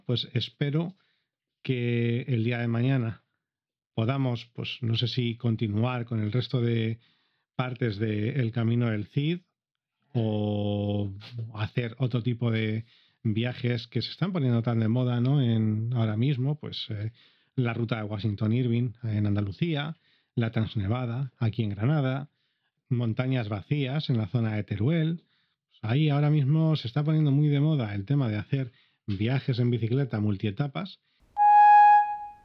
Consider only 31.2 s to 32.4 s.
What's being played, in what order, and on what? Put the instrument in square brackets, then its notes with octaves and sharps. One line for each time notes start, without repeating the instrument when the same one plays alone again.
[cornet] G#5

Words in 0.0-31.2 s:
pues espero que el día de mañana podamos, pues no sé si continuar con el resto de partes del camino del Cid o hacer otro tipo de viajes que se están poniendo tan de moda, ¿no? En ahora mismo, pues eh, la ruta de Washington Irving en Andalucía, la Transnevada aquí en Granada, montañas vacías en la zona de Teruel. Pues ahí ahora mismo se está poniendo muy de moda el tema de hacer viajes en bicicleta multietapas,